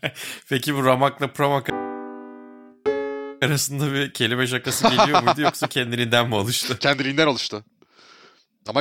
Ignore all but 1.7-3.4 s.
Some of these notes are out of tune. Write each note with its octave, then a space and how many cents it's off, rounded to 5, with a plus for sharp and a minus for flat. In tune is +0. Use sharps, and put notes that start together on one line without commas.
B3 +0 D4 +40 G4 +0
C#4 +0 G#4 +35